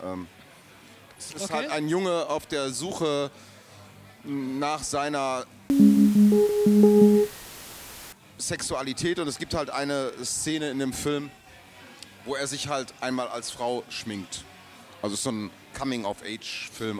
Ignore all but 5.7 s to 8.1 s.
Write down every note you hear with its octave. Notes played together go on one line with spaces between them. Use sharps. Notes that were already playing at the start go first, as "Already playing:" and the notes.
Already playing: C#4
G#3
G#3
G#3
G#4
G#4
G#3
G#4
G#3